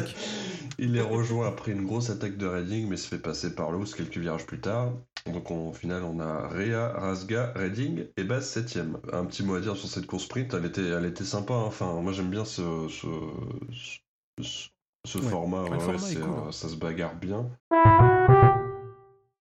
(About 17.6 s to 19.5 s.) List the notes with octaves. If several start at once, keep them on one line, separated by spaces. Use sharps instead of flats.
E4
A#2
B2 F#4
C3 G4
B2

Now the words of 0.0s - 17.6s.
il les rejoint après une grosse attaque de Redding, mais se fait passer par l'os quelques virages plus tard. Donc en- au final, on a Rea, Razga, Redding et Bass 7 Un petit mot à dire sur cette course sprint, elle était, elle était sympa. hein. Enfin, moi j'aime bien ce, ce, ce, ce Ouais. format. ouais, cool, euh, ça se bagarre bien.